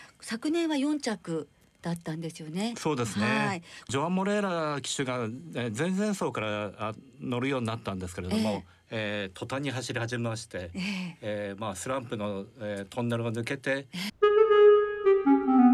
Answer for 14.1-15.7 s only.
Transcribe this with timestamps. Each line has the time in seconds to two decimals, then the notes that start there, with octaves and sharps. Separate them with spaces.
14.23 G#4
14.37 A4
14.50 G#4
15.05 G4
15.26 C#4
15.47 C4
15.58 B3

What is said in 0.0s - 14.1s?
昨年は4着 だったんですよね。そうですね。はい、ジョアン・モレーラ騎手が前々走から乗るようになったんですけれども、えー、えー、途端に走り始めまして、えー、えー、まあスランプの、えー、トンネルを抜けて、